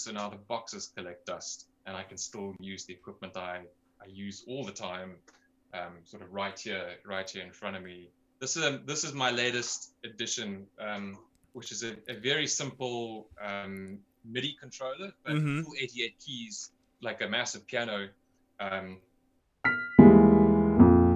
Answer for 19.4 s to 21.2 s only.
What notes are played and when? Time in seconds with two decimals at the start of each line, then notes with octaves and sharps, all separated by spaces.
19.64 F6 B6
19.98 D#2 E3 G3 G#3
20.77 A#1 F2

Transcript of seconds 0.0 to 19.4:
So now the boxes collect dust, and I can still use the equipment I I use all the time. Um, sort of right here, right here in front of me. This is um, this is my latest edition, um, which is a, a very simple um, MIDI controller, but Mhm. full 88 keys, like a massive piano. Um,